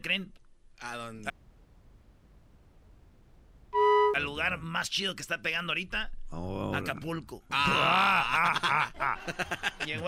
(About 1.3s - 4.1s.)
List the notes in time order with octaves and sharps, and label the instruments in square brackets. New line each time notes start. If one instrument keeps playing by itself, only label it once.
[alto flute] G#4 [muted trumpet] B5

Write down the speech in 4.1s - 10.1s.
Al lugar más chido que está pegando ahorita. Ahora. Acapulco. Llegó